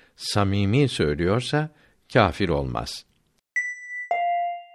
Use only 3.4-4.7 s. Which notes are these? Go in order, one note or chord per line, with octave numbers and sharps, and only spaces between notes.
B6
F5